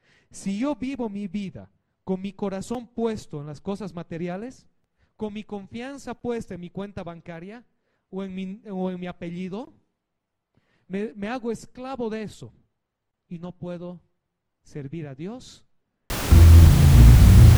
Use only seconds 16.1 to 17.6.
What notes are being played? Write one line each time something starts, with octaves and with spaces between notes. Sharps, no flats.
E2 E3
C#3 A3
A#1
C#2 F#2
A#1 E2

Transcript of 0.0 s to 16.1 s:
Si yo vivo mi vida con mi corazón puesto en las cosas materiales, con mi confianza puesta en mi cuenta bancaria o en mi, o en mi apellido, me, hago esclavo de eso y no puedo servir a Dios.